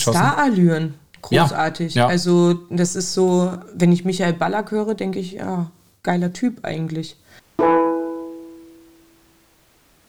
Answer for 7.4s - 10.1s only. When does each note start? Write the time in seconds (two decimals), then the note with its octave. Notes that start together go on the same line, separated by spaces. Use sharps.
7.59 E4 A4 B4 G#5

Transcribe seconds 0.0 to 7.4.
Starallüren. Großartig. Ja, ja. Also, das ist so, wenn ich Michael Ballack höre, denke ich, ja, geiler Typ eigentlich.